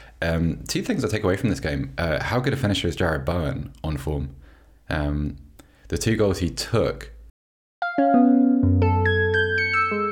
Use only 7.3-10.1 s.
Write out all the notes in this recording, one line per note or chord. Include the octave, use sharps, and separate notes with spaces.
F5
C#4
B3
F#2
A4
G#6
G6
C#7
E6
G#3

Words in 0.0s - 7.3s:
Um, two things I take away from this game: uh, how good a finisher is Jarrod Bowen on form? Um, the two goals he took.